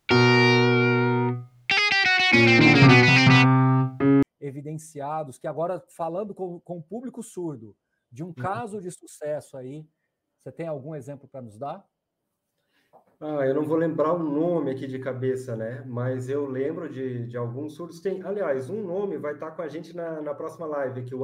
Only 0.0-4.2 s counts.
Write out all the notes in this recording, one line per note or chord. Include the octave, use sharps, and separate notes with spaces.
B2 A#4
G4
G#4
G4
F#4
F#4
A#2 C#4
C4
D#3
D3 C4
C#3 A#3
C3
B2 B3
B3
C3
C4
C3 B3
C#3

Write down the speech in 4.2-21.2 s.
evidenciados, que agora, falando com, com o público surdo, de um uhum. caso de sucesso aí, você tem algum exemplo para nos dar? Ah, eu não vou lembrar o nome aqui de cabeça, né? Mas eu lembro de, de alguns surdos. Tem, aliás, um nome vai estar com a gente na, na próxima live, que o